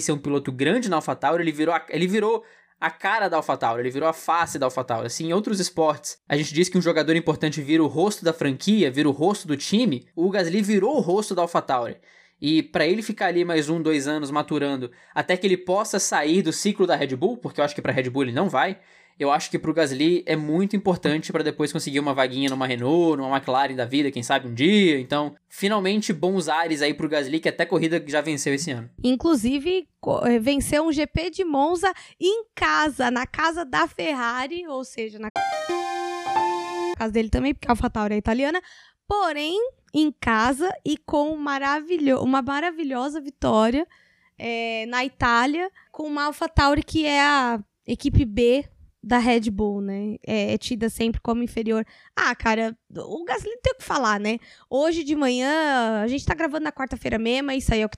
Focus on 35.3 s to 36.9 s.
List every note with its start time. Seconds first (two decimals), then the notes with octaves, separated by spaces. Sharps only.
35.36 F5 G5
35.52 D#5
35.69 F4
36.26 G5
36.36 A5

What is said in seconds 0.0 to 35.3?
ser um piloto grande na AlphaTauri, ele virou, a, ele virou a cara da AlphaTauri, ele virou a face da AlphaTauri. Assim, em outros esportes, a gente diz que um jogador importante vira o rosto da franquia, vira o rosto do time, o Gasly virou o rosto da AlphaTauri. E para ele ficar ali mais um, dois anos maturando, até que ele possa sair do ciclo da Red Bull, porque eu acho que para Red Bull ele não vai, eu acho que pro Gasly é muito importante para depois conseguir uma vaguinha numa Renault, numa McLaren da vida, quem sabe um dia. Então, finalmente bons ares aí pro Gasly, que até corrida já venceu esse ano. Inclusive, eh, venceu um GP de Monza em casa, na casa da Ferrari, ou seja, na